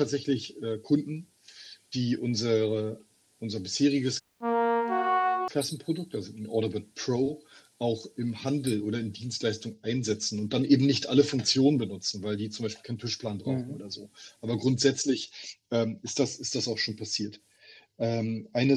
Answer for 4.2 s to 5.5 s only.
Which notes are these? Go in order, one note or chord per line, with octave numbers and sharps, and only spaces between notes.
A#3
F#4